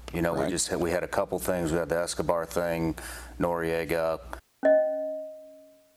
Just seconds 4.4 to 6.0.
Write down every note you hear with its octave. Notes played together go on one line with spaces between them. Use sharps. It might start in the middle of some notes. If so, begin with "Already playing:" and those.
C#4 D#5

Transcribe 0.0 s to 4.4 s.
You know, Right. we just had, we had a couple things. We had the Escobar thing, Noriega,